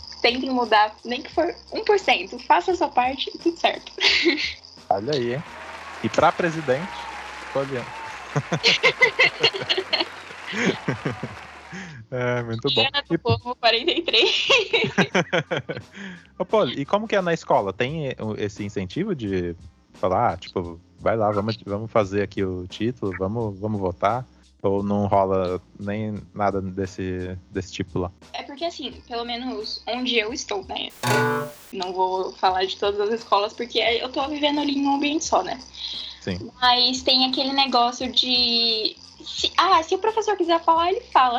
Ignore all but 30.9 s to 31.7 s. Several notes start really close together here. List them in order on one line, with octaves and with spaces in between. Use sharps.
B2 F3 G#3 D3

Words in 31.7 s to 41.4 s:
Não vou falar de todas as escolas, porque eu tô vivendo ali em um ambiente só, né? Sim. Mas tem aquele negócio de. se- ah, se o professor quiser falar, ele fala.